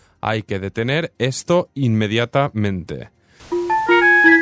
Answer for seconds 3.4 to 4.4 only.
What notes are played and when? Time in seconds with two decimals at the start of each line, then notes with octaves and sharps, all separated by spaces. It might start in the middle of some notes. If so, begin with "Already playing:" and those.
3.52 F4
3.70 A5 A6
3.89 F4 A#4 C#7
4.02 G#5
4.24 E4 G#6 B6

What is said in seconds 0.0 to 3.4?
Hay que detener esto inmediatamente.